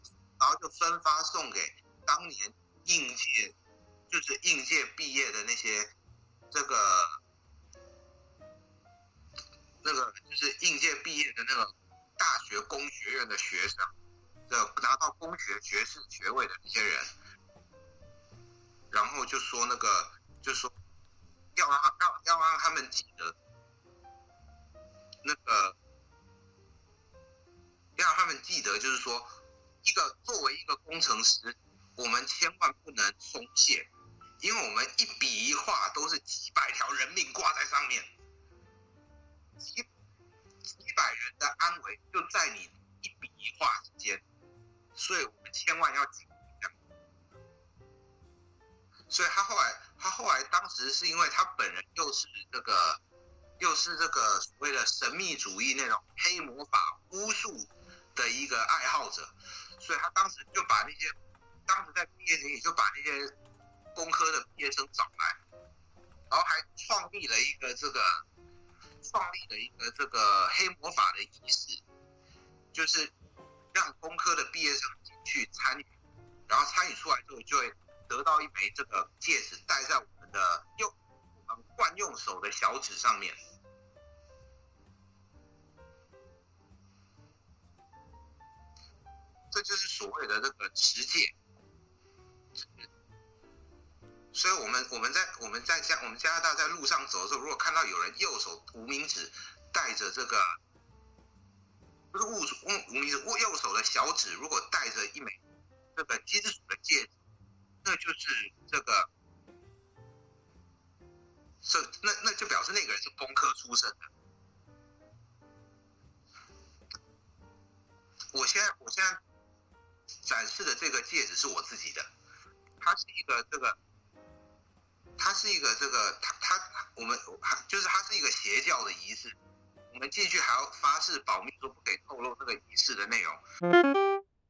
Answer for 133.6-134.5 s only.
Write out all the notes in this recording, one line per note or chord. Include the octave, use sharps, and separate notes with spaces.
F3
F4
C#4
G4